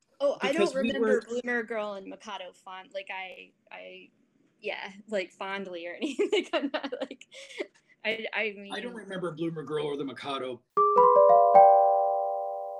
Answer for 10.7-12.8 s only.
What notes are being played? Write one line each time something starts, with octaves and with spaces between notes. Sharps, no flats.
G#4 D6
B4 B5
C6
D5
F5
D5
D5 G5